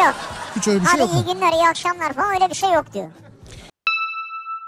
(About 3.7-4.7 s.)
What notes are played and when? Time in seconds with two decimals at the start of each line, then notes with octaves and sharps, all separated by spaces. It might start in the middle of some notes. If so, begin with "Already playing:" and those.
3.87 E6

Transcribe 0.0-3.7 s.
yok. Hiç öyle bir şey yok mu? iyi günler iyi akşamlar falan öyle bir şey yok diyor.